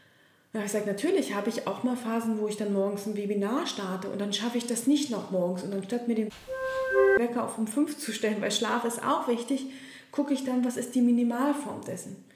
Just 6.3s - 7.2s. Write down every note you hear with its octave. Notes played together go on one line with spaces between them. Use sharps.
C5
G4